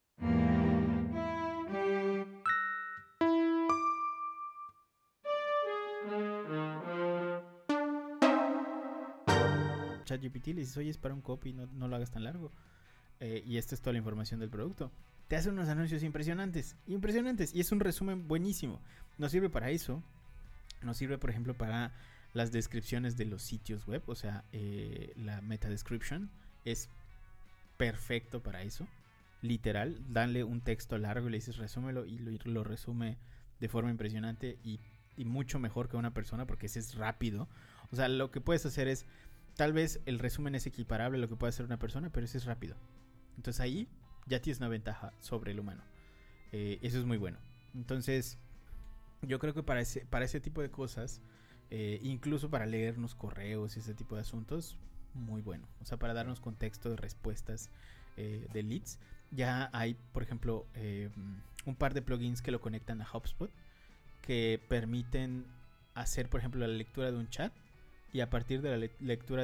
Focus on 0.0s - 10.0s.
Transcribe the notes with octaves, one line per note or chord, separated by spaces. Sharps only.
E2 G#2 E3 A#3 G4
E4
G3 G4
E6 F#6 A#6
E4
D6
D5
G#4
G#3
D#3
F3
D4
C4 C#4 D#4 E5
E2 G2 D3 A#4 G6 A#6